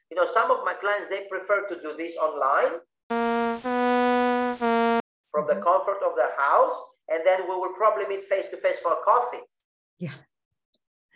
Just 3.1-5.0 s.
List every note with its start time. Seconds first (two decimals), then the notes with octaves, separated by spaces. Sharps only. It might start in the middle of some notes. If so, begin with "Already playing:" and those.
Already playing: A#3
3.66 B3
4.62 A#3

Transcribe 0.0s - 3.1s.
You know, some of my clients, they prefer to do this online